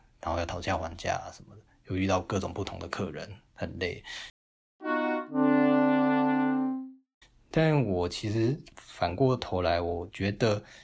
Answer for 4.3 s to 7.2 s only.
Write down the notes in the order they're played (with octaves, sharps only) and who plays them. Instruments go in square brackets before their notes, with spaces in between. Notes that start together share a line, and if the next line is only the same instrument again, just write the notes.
[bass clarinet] B3 [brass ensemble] D#4 F4 F#4
[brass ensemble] D3 D4 [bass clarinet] C4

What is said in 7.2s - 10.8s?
但我其实反过头来，我觉得